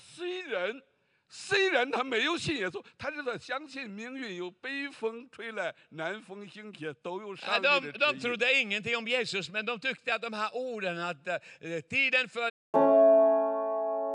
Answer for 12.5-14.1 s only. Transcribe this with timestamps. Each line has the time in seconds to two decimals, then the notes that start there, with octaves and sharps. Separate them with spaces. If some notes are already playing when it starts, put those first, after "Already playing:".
12.74 A3 C#4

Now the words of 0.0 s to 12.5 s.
虽然虽然他没有信耶稣，他是在相信命运有北风吹来，南风兴起，都有 Nej, 上帝 de, 的 de 旨意。trodde ingenting om Jesus, men de tyckte att de här orden, att eh, tiden för